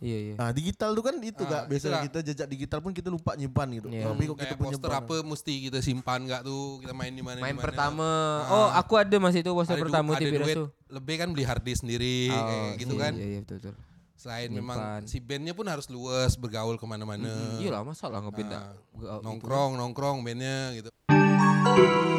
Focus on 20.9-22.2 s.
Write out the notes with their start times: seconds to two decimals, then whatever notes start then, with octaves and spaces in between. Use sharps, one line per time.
21.09 D3 G3 D4 G#5 E7
21.39 A#5 C#6 G#6
21.65 B4 F#5 B5 F6
21.76 E3 F#4 C6 D7 F7